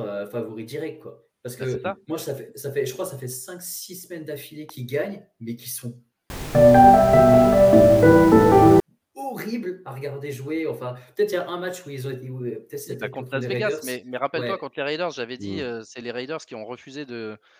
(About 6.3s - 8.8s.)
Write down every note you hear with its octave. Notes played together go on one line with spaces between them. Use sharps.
B2 D5
G5
G3
E5
B2 E5
E5
G3
D5
A2 D5
E3 G3 B4
A2 A4
G4
E3 G3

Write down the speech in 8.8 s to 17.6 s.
horribles à regarder jouer. Enfin, peut-être il y a un match où ils ont été. Peut-être c'était contre Las Vegas, mais, mais rappelle-toi, contre les Raiders, j'avais dit, mm. euh, c'est les Raiders qui ont refusé de,